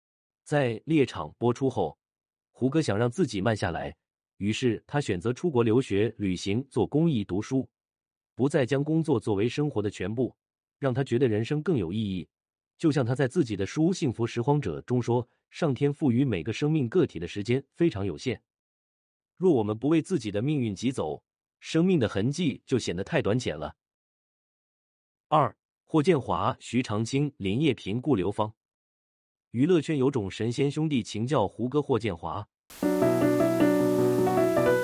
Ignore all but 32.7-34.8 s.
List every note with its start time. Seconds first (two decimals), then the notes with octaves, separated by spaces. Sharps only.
32.82 F#3 D4
33.01 B2 E4
33.21 B2 D4
33.40 F#3 E4
33.60 F#3 D4
33.80 B2
33.98 B2
34.18 F#3
34.26 F#4
34.37 F#3 E4
34.57 B2 D5
34.66 B4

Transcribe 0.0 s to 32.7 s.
在《猎场》播出后，胡歌想让自己慢下来，于是他选择出国留学、旅行、做公益、读书。不再将工作作为生活的全部，让他觉得人生更有意义。就像他在自己的书《幸福拾荒者》中说：“上天赋予每个生命个体的时间非常有限，若我们不为自己的命运疾走，生命的痕迹就显得太短浅了。”二，霍建华、徐长卿、林叶萍、顾流芳，娱乐圈有种神仙兄弟情叫胡歌、霍建华，